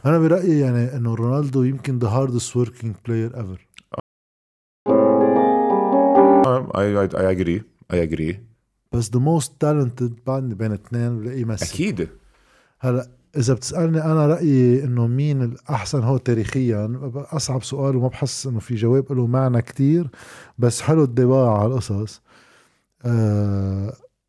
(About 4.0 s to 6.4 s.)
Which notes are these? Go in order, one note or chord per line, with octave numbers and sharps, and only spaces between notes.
A2 C3 G#3
G#4 D5
A#3 D#5 D6
G3
C#4
G3 C#4 D4 G4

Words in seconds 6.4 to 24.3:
I I agree I agree بس the most talented بعدني بين اثنين بلاقي ميسي. أكيد. هلا إذا بتسألني أنا رأيي إنه مين الأحسن هو تاريخيا أصعب سؤال وما بحس إنه في جواب له معنى كتير بس حلو ال debate على القصص. آه